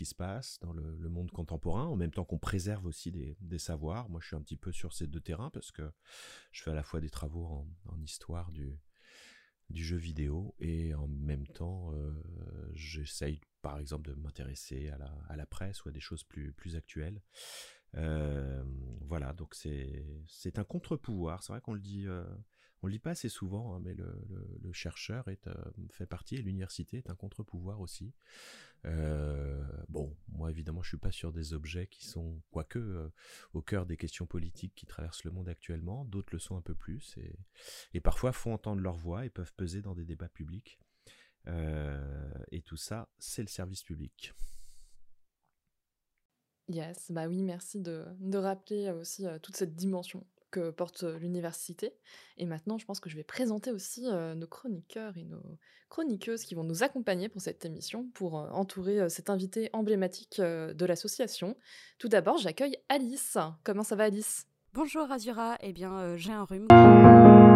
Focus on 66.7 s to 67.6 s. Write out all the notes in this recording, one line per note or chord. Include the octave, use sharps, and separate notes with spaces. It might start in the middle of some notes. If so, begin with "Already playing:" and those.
Already playing: A#2 F5
G#3
A#2
G#3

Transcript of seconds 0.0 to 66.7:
se passe dans le, monde contemporain, en même temps qu'on préserve aussi des, des, savoirs. Moi, je suis un petit peu sur ces deux terrains parce que je fais à la fois des travaux en, en histoire du du jeu vidéo et en même temps euh, j'essaye par exemple de m'intéresser à la, presse ou à des choses plus, actuelles. Euh, voilà, donc c'est c'est un contre-pouvoir. C'est vrai qu'on le dit, euh, on le dit pas assez souvent, hein, mais le, chercheur est euh, fait partie et l'université est un contre-pouvoir aussi. Euh, bon, moi évidemment, je suis pas sur des objets qui sont, quoique, euh, au cœur des questions politiques qui traversent le monde actuellement. D'autres le sont un peu plus et, parfois font entendre leur voix et peuvent peser dans des débats publics. et tout ça, c'est le service public. Yes, bah oui, merci de, rappeler aussi toute cette dimension que porte euh, l'université. Et maintenant, je pense que je vais présenter aussi euh, nos chroniqueurs et nos chroniqueuses qui vont nous accompagner pour cette émission, pour entourer cet invité emblématique de l'association. Tout d'abord, j'accueille Alice. Comment ça va, Alice? Bonjour Azura, eh bien j'ai un rhume